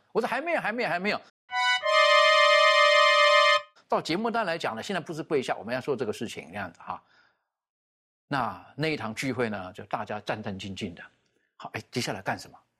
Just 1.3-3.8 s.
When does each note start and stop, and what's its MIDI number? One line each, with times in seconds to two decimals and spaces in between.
1.52 1.76 78
1.52 1.76 83
1.83 3.56 74
1.83 3.56 75
1.83 3.56 84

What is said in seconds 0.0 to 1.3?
我说还没有，还没有，还没有。